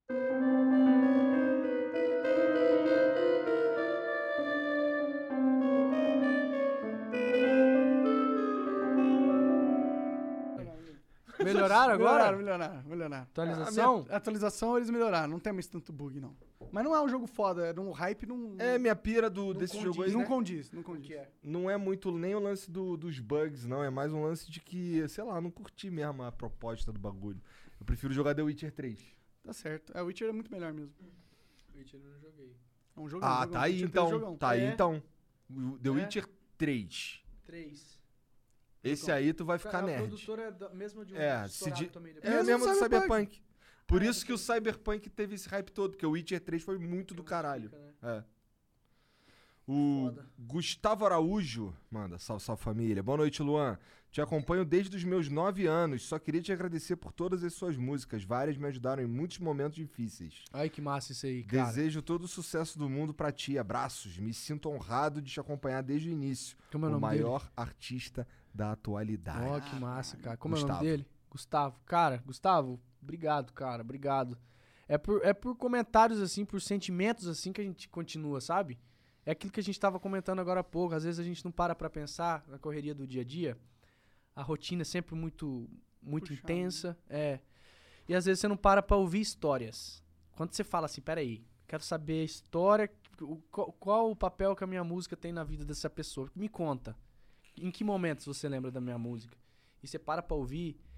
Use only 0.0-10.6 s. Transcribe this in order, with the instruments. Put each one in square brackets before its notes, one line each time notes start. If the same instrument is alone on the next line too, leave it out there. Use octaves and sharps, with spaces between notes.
[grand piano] B3 [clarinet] C5
[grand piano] C4
[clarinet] D5
[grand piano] C4
[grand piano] C4 [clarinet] D5
[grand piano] B3
[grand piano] C#4 [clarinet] C#5
[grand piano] D4
[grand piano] D#4 [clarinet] C5
[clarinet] B4
[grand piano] E4 [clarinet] B4
[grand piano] D#4 [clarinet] C5
[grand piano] E4
D#4
[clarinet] B4
[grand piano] E4
D#4
[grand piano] E4 [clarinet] C5
[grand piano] D#4
[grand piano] F4 [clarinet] B4
[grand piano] E4 [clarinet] A#4
[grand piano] E4 [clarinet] D5
[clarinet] D5
[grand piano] D4
C#4
C4
[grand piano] B3 [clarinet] C#5
[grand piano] A#3
[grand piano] D4 [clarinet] D#5
[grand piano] C#4
C4
[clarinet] D5
C#5
[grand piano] A3
[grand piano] B3 [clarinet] B4
[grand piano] C4 [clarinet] B4
[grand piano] C4 [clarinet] C5
[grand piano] D4
[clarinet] A4
G#4
F#4
[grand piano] D4 [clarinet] G4
[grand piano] C4
[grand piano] C4 [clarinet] F#4
[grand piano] C#4
[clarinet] C4 [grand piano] D4
[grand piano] E4
[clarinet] B3
[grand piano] E4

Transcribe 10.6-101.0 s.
melhoraram. Melhoraram agora? Melhoraram, melhoraram, melhoraram. Atualização? A minha atualização eles melhoraram. Não tem mais tanto bug, não. Mas não é um jogo foda. É um hype, não. É, minha pira do, desse condiz, jogo aí não né? condiz, não condiz. que é? não é muito nem o lance do- dos bugs, não. É mais um lance de que, sei lá, não curti mesmo a proposta do bagulho. Eu prefiro jogar The Witcher 3. Tá certo. É, o Witcher é muito melhor mesmo. Witcher eu não joguei. É um jogão. Ah, jogão. tá aí Witcher então. 3 é jogão. Tá aí É. então. The É. Witcher 3. Três. Esse aí tu vai ficar a nerd. produtora é da, mesma de um É, di- também É depois. Mesmo mesmo do Cyberpunk. Cyberpunk. Por isso que o Cyberpunk teve esse hype todo, porque o Witcher 3 foi muito do caralho. Fica, né? É. O Foda. Gustavo Araújo manda, salve, salve família. Boa noite, Luan. Te acompanho desde os meus nove anos. Só queria te agradecer por todas as suas músicas. Várias me ajudaram em muitos momentos difíceis. Ai, que massa isso aí, cara. Desejo todo o sucesso do mundo pra ti. Abraços. Me sinto honrado de te acompanhar desde o início. Como é o o nome maior artista da atualidade. Ó, que massa, cara. Como é o Gustavo. nome dele? Gustavo. Cara, Gustavo, obrigado, cara. Obrigado. É por, é por comentários assim, por sentimentos assim que a gente continua, sabe? É aquilo que a gente tava comentando agora há pouco. Às vezes a gente não para pra pensar na correria do dia a dia. A rotina é sempre muito, muito Puxado, intensa. É. E às vezes você não para pra ouvir histórias. Quando você fala assim, peraí, quero saber a história, o- qual, qual o papel que a minha música tem na vida dessa pessoa. Me conta. Em que momentos você lembra da minha música? E você para pra ouvir.